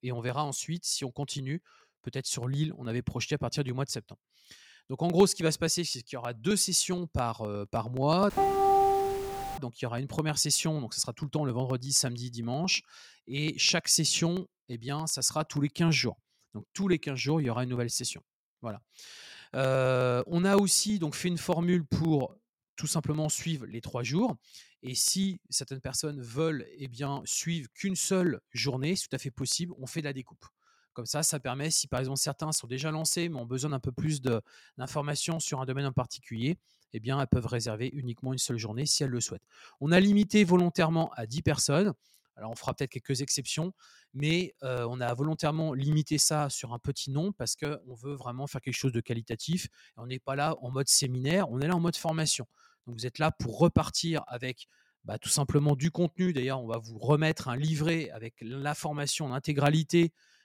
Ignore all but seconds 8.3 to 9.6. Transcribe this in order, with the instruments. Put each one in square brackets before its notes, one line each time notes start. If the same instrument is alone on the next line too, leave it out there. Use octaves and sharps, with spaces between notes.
[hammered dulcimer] G4